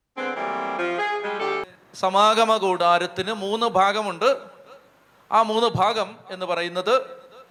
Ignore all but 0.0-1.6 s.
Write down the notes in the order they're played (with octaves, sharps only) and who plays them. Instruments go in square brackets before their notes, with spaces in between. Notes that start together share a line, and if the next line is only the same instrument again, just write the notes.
[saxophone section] D3 G#3 B3 C4
E3 F#3 G3 A3 A#3 C4
F3
G#4
G3 G#3
D2 G4 A4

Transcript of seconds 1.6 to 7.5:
സമാഗമ കൂടാരത്തിന് മൂന്ന് ഭാഗമുണ്ട്. ആ മൂന്ന് ഭാഗം എന്ന് പറയുന്നത്